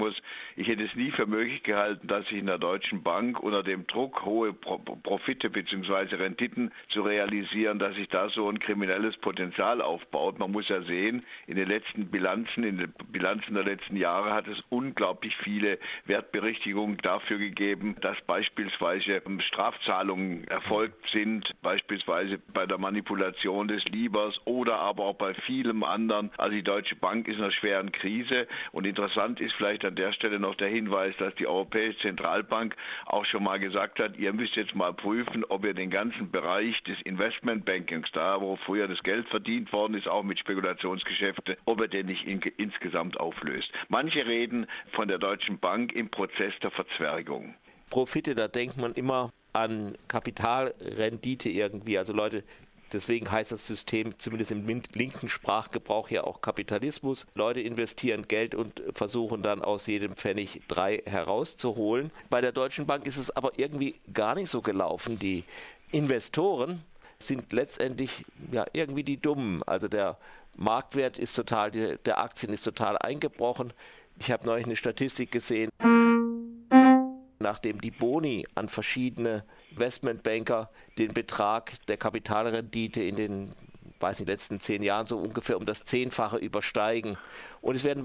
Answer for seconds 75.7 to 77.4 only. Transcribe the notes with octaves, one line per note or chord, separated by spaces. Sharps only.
A#3
C4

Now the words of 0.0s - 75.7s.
muss, ich hätte es nie für möglich gehalten, dass sich in der Deutschen Bank unter dem Druck, hohe Profite bzw. Renditen zu realisieren, dass sich da so ein kriminelles Potenzial aufbaut. Man muss ja sehen, in den letzten Bilanzen, in den Bilanzen der letzten Jahre hat es unglaublich viel viele Wertberichtigungen dafür gegeben, dass beispielsweise Strafzahlungen erfolgt sind, beispielsweise bei der Manipulation des Liebers oder aber auch bei vielem anderen. Also die Deutsche Bank ist in einer schweren Krise und interessant ist vielleicht an der Stelle noch der Hinweis, dass die Europäische Zentralbank auch schon mal gesagt hat, ihr müsst jetzt mal prüfen, ob ihr den ganzen Bereich des Investmentbankings, da wo früher das Geld verdient worden ist, auch mit Spekulationsgeschäften, ob ihr den nicht in, insgesamt auflöst. Manche reden von der Deutschen Deutschen Bank im Prozess der Verzwergung. Profite, da denkt man immer an Kapitalrendite irgendwie. Also Leute, deswegen heißt das System zumindest im linken Sprachgebrauch ja auch Kapitalismus. Leute investieren Geld und versuchen dann aus jedem Pfennig drei herauszuholen. Bei der Deutschen Bank ist es aber irgendwie gar nicht so gelaufen. Die Investoren sind letztendlich ja irgendwie die Dummen. Also der Marktwert ist total, der Aktien ist total eingebrochen. Ich habe neulich eine Statistik gesehen,